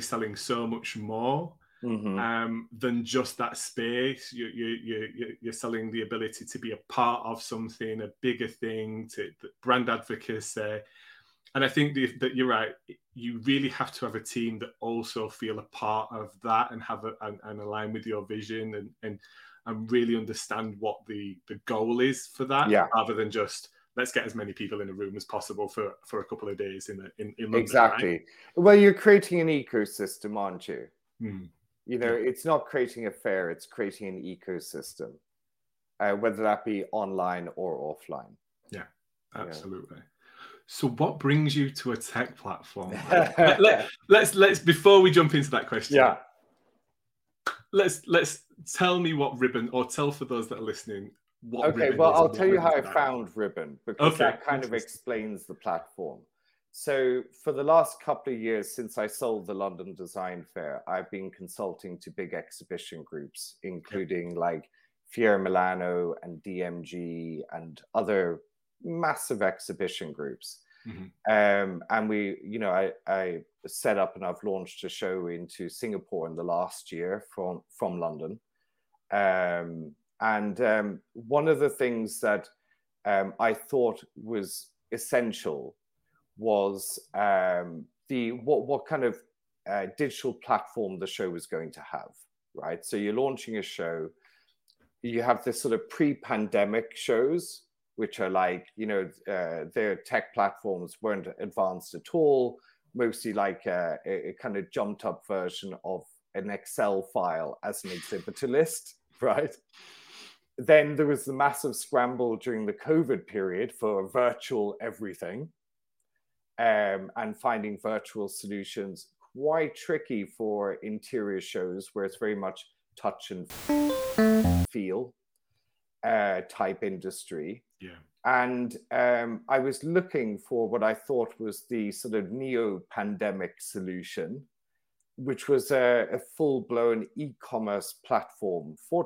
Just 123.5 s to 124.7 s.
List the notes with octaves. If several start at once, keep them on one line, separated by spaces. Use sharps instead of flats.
D4
C5
A3
F2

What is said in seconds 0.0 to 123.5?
selling so much more mm-hmm. um, than just that space. You, you, you, you're selling the ability to be a part of something, a bigger thing, to brand advocacy, and I think that you're right. You really have to have a team that also feel a part of that and have a, and, and align with your vision and, and and really understand what the the goal is for that, yeah. rather than just let's get as many people in a room as possible for for a couple of days in in, in London, exactly. Right? Well, you're creating an ecosystem, aren't you? Mm. You know, yeah. it's not creating a fair; it's creating an ecosystem, uh, whether that be online or offline. Yeah, absolutely. So, what brings you to a tech platform? let, let, let's let's before we jump into that question. Yeah. Let's let's tell me what ribbon, or tell for those that are listening what. Okay, well, I'll tell you how I found Ribbon because okay. that kind of explains the platform. So, for the last couple of years since I sold the London Design Fair, I've been consulting to big exhibition groups, including like Fiera Milano and DMG and other massive exhibition groups. Mm-hmm. Um, and we, you know, I, I set up and I've launched a show into Singapore in the last year from from London. Um, and um, one of the things that um, I thought was essential was um, the what what kind of uh, digital platform the show was going to have. Right, so you're launching a show. You have this sort of pre-pandemic shows which are like, you know, uh, their tech platforms weren't advanced at all, mostly like a, a, kind of jumped up version of an Excel file as an exhibitor list, right? Then there was the massive scramble during the COVID period for virtual everything um, and finding virtual solutions quite tricky for interior shows where it's very much touch and